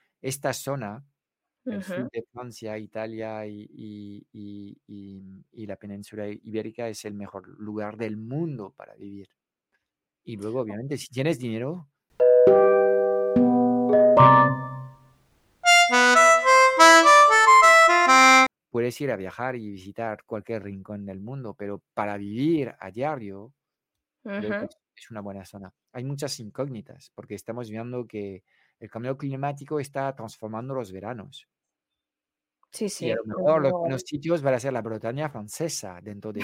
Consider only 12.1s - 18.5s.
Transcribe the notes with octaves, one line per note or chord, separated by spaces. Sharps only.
B4 D#5
G4
B3
G#4 D#5
C3 D5 A#5 C6 D6
F5
B3
E5
C5
E4
D5
A4
C6
E5
F4
C4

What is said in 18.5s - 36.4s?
puedes ir a viajar y visitar cualquier rincón del mundo, pero para vivir a diario, es una buena zona. Hay muchas incógnitas porque estamos viendo que el cambio climático está transformando los veranos. Sí, sí. Y a lo mejor los buenos sitios van a ser la Bretaña francesa dentro de